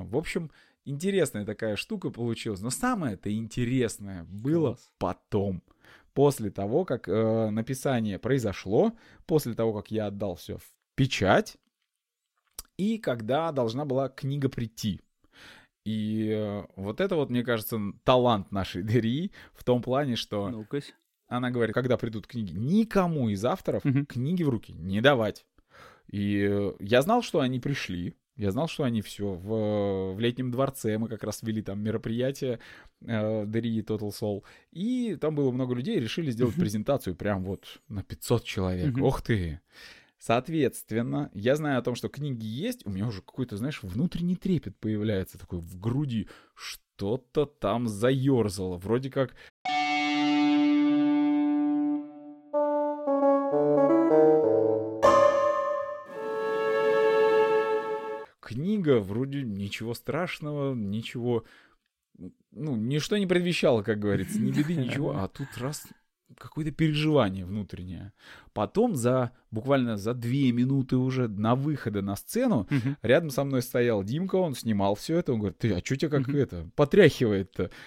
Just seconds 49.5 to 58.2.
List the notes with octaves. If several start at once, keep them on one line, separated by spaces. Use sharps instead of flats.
D4 F#5
D4
C#4
C#4
D3
C#4
E4
D#3
A2
C#5 D5 C6 D#6
A4 C#5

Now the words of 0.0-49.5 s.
В общем, интересная такая штука получилась. Но самое-то интересное было Класс. потом. После того, как э, написание произошло, после того, как я отдал все в печать, и когда должна была книга прийти. И э, вот это вот, мне кажется, талант нашей Дерии в том плане, что ну она говорит, когда придут книги, никому из авторов угу. книги в руки не давать. И я знал, что они пришли, я знал, что они все в, в летнем дворце, мы как раз вели там мероприятие э, Дарии Total Soul, и там было много людей, решили сделать презентацию прям вот на 500 человек. Ох ты! Соответственно, я знаю о том, что книги есть, у меня уже какой-то, знаешь, внутренний трепет появляется такой в груди. Что-то там заерзало. Вроде как